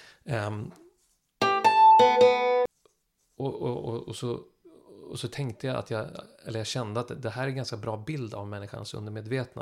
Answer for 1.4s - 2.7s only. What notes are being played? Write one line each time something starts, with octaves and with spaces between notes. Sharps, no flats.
G4
A5
B3
B3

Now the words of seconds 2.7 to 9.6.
och, och, och, och, så, och så tänkte jag att jag, eller jag kände att det här är en ganska bra bild av människans undermedvetna.